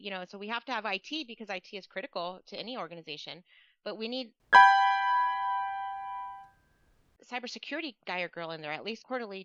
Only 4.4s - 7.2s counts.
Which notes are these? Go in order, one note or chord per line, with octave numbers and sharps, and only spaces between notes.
G5 B5 G6 G#6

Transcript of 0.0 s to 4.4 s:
you know, so we have to have IT because IT is critical to any organization but we need